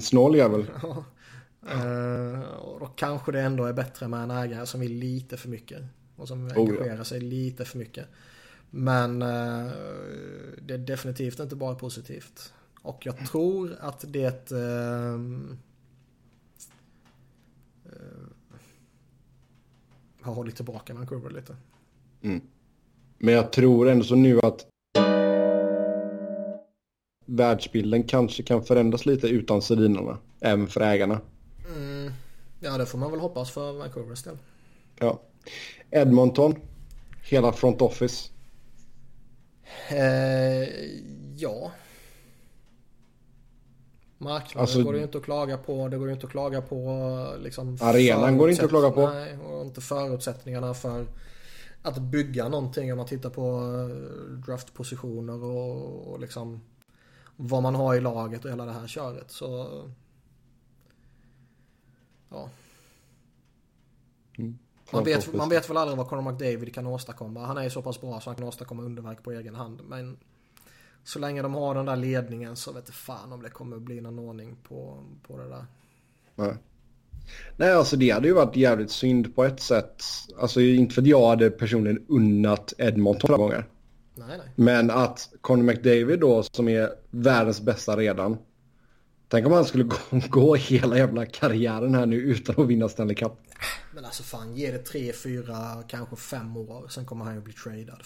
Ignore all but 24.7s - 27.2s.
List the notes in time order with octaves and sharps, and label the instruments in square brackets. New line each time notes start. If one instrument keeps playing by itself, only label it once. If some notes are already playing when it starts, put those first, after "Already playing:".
[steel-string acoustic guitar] G3 G#3 D#4 B4 D5 D#5